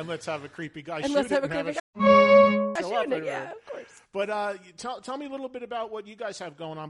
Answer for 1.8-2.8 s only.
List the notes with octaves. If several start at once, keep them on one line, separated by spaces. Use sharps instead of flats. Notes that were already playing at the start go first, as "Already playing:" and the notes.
G#3 C#5